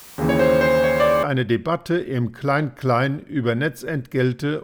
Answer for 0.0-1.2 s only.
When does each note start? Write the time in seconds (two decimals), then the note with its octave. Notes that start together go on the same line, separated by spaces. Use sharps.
0.18 D#2 C#3 E3
0.29 C#5
0.39 C5
0.61 C5
0.84 C#5
1.00 D5